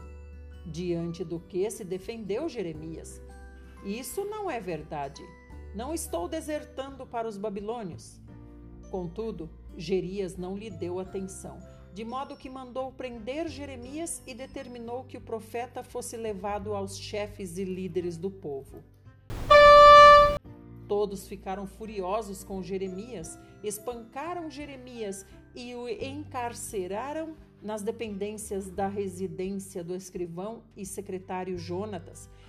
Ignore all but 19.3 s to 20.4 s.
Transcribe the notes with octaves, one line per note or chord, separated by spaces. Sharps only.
D5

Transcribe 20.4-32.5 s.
Todos ficaram furiosos com Jeremias, espancaram Jeremias e o encarceraram nas dependências da residência do escrivão e secretário Jonatas,